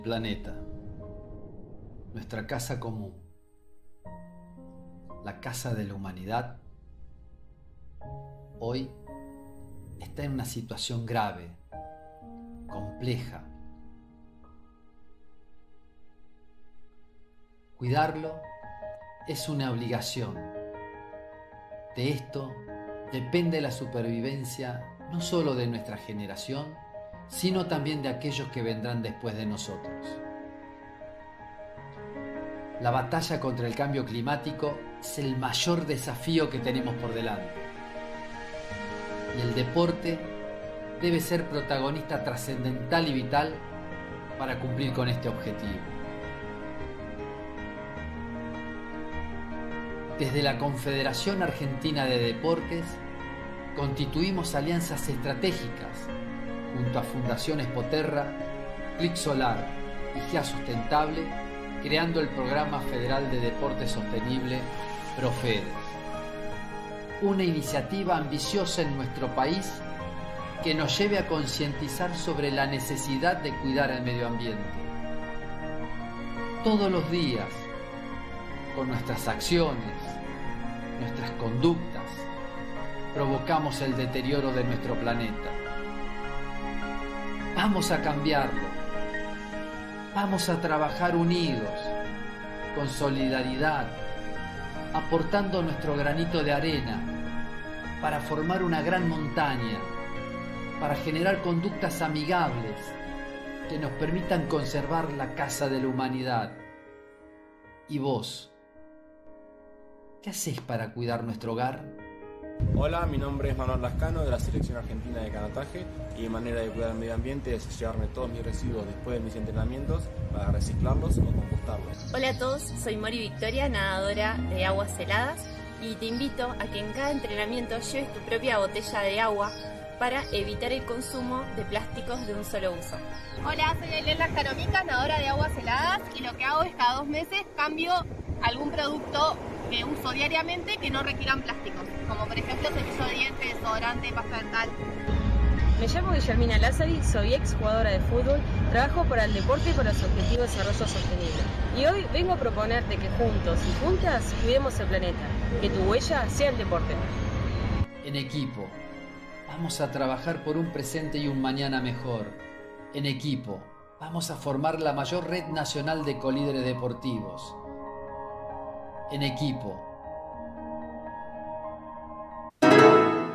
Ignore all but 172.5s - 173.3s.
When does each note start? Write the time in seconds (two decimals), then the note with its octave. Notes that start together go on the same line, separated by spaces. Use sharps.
172.62 A2 E3 B3 D#4 F#4
172.71 E4 G#4
172.78 F#4 A4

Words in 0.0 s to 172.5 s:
planeta, nuestra casa común, la casa de la humanidad, hoy está en una situación grave, compleja. Cuidarlo es una obligación. De esto depende la supervivencia no solo de nuestra generación, sino también de aquellos que vendrán después de nosotros. La batalla contra el cambio climático es el mayor desafío que tenemos por delante. Y el deporte debe ser protagonista trascendental y vital para cumplir con este objetivo. Desde la Confederación Argentina de Deportes constituimos alianzas estratégicas junto a Fundaciones Poterra, Clic Solar y GEA Sustentable creando el Programa Federal de Deporte Sostenible Profedes. Una iniciativa ambiciosa en nuestro país que nos lleve a concientizar sobre la necesidad de cuidar el medio ambiente. Todos los días, con nuestras acciones, nuestras conductas, provocamos el deterioro de nuestro planeta. Vamos a cambiarlo Vamos a trabajar unidos, con solidaridad, aportando nuestro granito de arena para formar una gran montaña, para generar conductas amigables que nos permitan conservar la casa de la humanidad. ¿Y vos? ¿Qué haces para cuidar nuestro hogar? Hola, mi nombre es Manuel Lascano de la Selección Argentina de Canataje y mi manera de cuidar el medio ambiente es llevarme todos mis residuos después de mis entrenamientos para reciclarlos o compostarlos. Hola a todos, soy Mori Victoria, nadadora de aguas heladas y te invito a que en cada entrenamiento lleves tu propia botella de agua para evitar el consumo de plásticos de un solo uso. Hola, soy Elena Jaromica, nadadora de aguas heladas y lo que hago es cada dos meses cambio algún producto que uso diariamente que no requieran plásticos, como por ejemplo cepillo de dientes, desodorante, pasta dental. Me llamo Guillermina Lázari, soy ex jugadora de fútbol, trabajo para el deporte y para los objetivos de desarrollo sostenible. Y hoy vengo a proponerte que juntos y juntas cuidemos el planeta, que tu huella sea el deporte. En equipo, vamos a trabajar por un presente y un mañana mejor. En equipo, vamos a formar la mayor red nacional de colíderes deportivos en equipo.